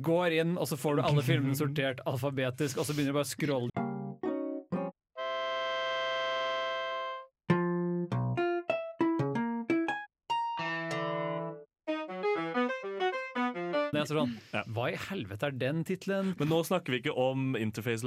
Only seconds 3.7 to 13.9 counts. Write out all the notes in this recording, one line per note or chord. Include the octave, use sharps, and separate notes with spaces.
C#3 G3 A#3 F5
C#4 D#4 F#4
F3 G3 C4 C#4
C5 E5
F3
B1
F4
E5
E4
C#3
A#3
E4
G#5
A#5
E3
D3
D#4
F#3
G#4
E3
B3
C5
G3
F#4
C5
B3
F3
D4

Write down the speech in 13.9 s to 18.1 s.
ned. Så sånn, Hva i helvete er den tittelen? Men nå snakker vi ikke om interface